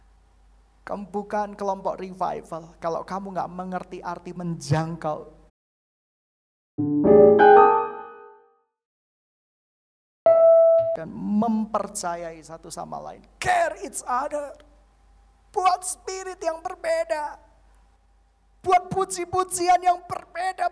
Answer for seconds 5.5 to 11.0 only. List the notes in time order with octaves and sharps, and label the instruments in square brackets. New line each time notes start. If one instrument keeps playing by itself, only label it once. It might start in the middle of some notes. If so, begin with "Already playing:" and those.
[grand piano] D3
A1 G4 G#4 D5
G#4 G5 G#5 F#6 G6
A#4 A5 D6 D#6
[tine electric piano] E5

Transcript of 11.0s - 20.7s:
dan mempercayai satu sama lain. Care each other. Buat spirit yang berbeda buat puji-pujian yang berbeda,